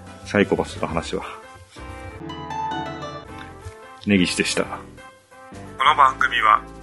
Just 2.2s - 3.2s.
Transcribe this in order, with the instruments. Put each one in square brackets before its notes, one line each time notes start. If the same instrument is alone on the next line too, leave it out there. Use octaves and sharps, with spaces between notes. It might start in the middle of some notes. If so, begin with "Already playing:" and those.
Already playing: [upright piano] F#1 E2 D3
[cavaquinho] B5
A5
[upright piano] F#1 E2 D3 [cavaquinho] F#5
[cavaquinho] E5
D5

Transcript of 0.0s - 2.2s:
サイコパスの話は。